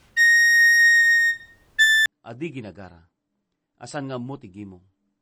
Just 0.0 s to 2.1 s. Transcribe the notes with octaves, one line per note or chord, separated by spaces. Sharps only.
A#6
A6